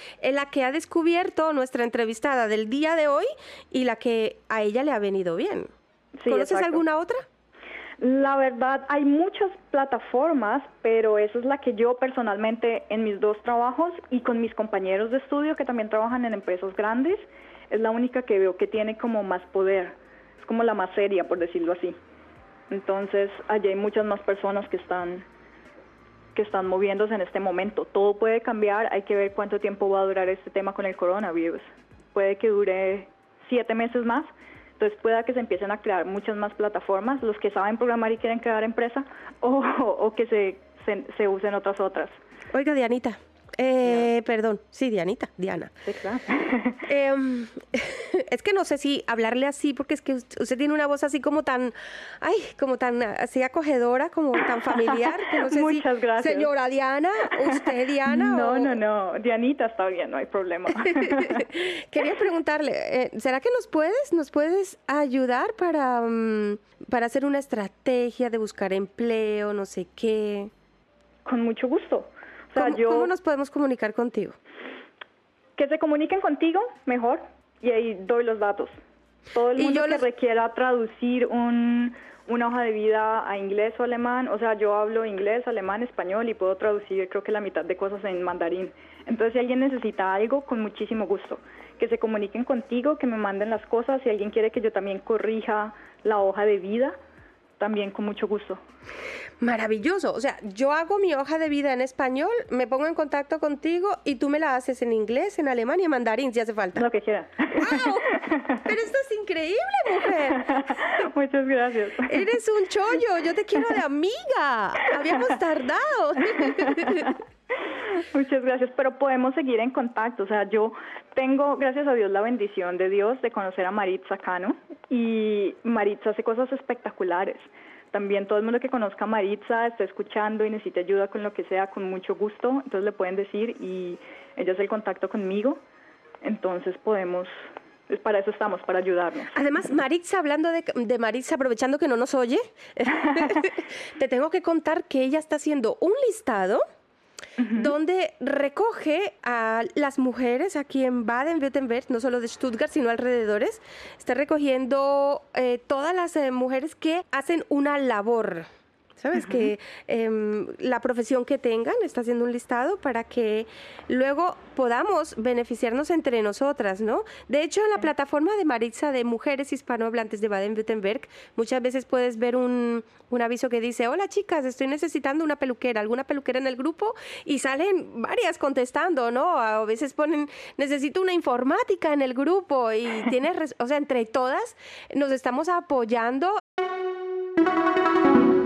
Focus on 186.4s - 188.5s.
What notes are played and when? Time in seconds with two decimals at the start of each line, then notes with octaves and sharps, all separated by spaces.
186.58 F#4
187.37 E4
187.46 F#4
187.57 E4
187.66 F#4
187.76 F#4
187.85 E4
187.95 F#4
188.05 C#4
188.15 B3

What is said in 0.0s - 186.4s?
en la que ha descubierto nuestra entrevistada del día de hoy y la que a ella le ha venido bien. ¿Conoces alguna otra? La verdad, hay muchas plataformas, pero esa es la que yo personalmente en mis dos trabajos y con mis compañeros de estudio que también trabajan en empresas grandes, es la única que veo que tiene como más poder. Es como la más seria, por decirlo así. Entonces, allí hay muchas más personas que están que están moviéndose en este momento. Todo puede cambiar, hay que ver cuánto tiempo va a durar este tema con el coronavirus. Puede que dure siete meses más, entonces pueda que se empiecen a crear muchas más plataformas, los que saben programar y quieren crear empresa, o, que se, se, usen otras otras. Oiga, Dianita, eh, perdón, sí, Dianita, Diana. Sí, claro. Em, es que no sé si hablarle así, porque es que usted tiene una voz así como tan, ay, como tan así acogedora, como tan familiar. Que no sé Muchas gracias. Señora Diana, usted Diana. No, no, no, Dianita está bien, no hay problema. Quería preguntarle, eh, ¿será que nos puedes, nos puedes ayudar para, mm, para hacer una estrategia de buscar empleo, no sé qué? Con mucho gusto. ¿Cómo nos podemos comunicar contigo? Que se comuniquen contigo mejor y ahí doy los datos. Todo el mundo que requiera traducir un, una hoja de vida a inglés o alemán, o sea, yo hablo inglés, alemán, español y puedo traducir creo que la mitad de cosas en mandarín. Entonces, si alguien necesita algo, con muchísimo gusto, que se comuniquen contigo, que me manden las cosas, si alguien quiere que yo también corrija la hoja de vida, también con mucho gusto. Maravilloso. O sea, yo hago mi hoja de vida en español, me pongo en contacto contigo y tú me la haces en inglés, en alemán y en mandarín si hace falta. Lo que quiera. ¡Wow! Pero esto es increíble, mujer. Muchas gracias. Eres un chollo, yo te quiero de amiga. Habíamos tardado. Muchas gracias, pero podemos seguir en contacto. O sea, yo tengo, gracias a Dios, la bendición de Dios de conocer a Maritza Cano y Maritza hace cosas espectaculares. También todo el mundo que conozca a Maritza está escuchando y necesita ayuda con lo que sea, con mucho gusto, entonces le pueden decir y ella hace el contacto conmigo. Entonces podemos para eso estamos, para ayudarnos. Además, Maritza, hablando de, de Maritza, aprovechando que no nos oye, te tengo que contar que ella está haciendo un listado donde recoge a las mujeres aquí en Baden-Württemberg, no solo de Stuttgart, sino alrededores. Está recogiendo eh, todas las eh, mujeres que hacen una labor ¿Sabes? Que em, la profesión que tengan está haciendo un listado para que luego podamos beneficiarnos entre nosotras, ¿no? De hecho, en la plataforma de Maritza de Mujeres Hispanohablantes de Baden-Württemberg, muchas veces puedes ver un, un, aviso que dice, hola chicas, estoy necesitando una peluquera, alguna peluquera en el grupo, y salen varias contestando, ¿no? A veces ponen, necesito una informática en el grupo, y tienes, o sea, entre todas nos estamos apoyando.